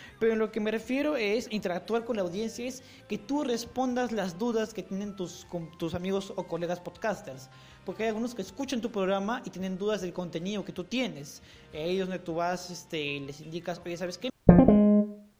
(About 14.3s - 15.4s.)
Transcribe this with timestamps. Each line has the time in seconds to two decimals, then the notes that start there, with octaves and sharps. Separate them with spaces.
14.49 F3
14.58 C4
14.68 G#3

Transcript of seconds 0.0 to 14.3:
Pero en lo que me refiero es interactuar con la audiencia, es que tú respondas las dudas que tienen tus, tus amigos o colegas podcasters. Porque hay algunos que escuchan tu programa y tienen dudas del contenido que tú tienes. Ellos donde tú vas, este, les indicas, oye, ¿sabes qué?